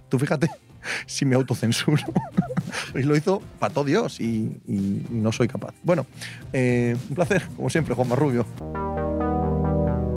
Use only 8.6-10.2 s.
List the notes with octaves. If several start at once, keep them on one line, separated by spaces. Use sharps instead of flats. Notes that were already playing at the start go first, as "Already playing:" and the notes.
Already playing: D#2
G3
D#3
B3
D#2
G3
B2